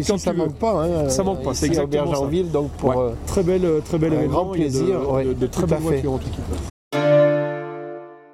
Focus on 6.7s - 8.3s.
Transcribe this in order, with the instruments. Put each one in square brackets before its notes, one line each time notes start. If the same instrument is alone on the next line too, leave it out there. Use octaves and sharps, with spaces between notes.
[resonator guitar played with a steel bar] D3 D4 F4 A4